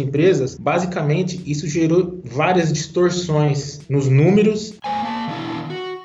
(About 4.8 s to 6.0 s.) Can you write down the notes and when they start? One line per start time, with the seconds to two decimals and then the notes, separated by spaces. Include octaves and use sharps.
4.84 A3 B4 C5 G#5
5.02 A#3 A5
5.28 D#3 E3 B3 D4 E4
5.70 F#4